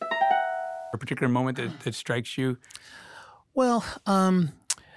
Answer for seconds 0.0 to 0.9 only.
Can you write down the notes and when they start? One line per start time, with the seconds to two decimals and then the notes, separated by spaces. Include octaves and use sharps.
0.01 E5
0.11 A#5
0.21 G5
0.30 F#5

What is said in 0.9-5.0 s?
a particular moment that, that strikes you? Well, um,